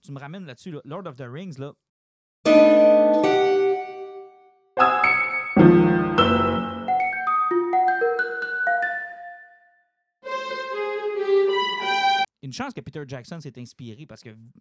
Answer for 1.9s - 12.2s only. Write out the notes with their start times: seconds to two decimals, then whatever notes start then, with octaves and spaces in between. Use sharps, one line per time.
2.45 A3 B3 D4 D#4
3.23 G4 F#5
4.77 C5 F#5 G#5 D#6 E6 G#6
5.04 C#7
5.57 C#2 D#3 F3
6.18 F#1 B4 E6 G7
6.88 F#5
7.00 C#7
7.13 G6
7.27 D#6
7.51 F4
7.73 F#5
7.88 G6
8.01 A#4
8.19 F#6
8.42 F#6
8.67 F5
8.83 A6
10.26 C5
10.73 G#4
11.18 G4
11.52 B5
11.84 G5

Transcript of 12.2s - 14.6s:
Une chance que Peter Jackson s'est inspiré parce que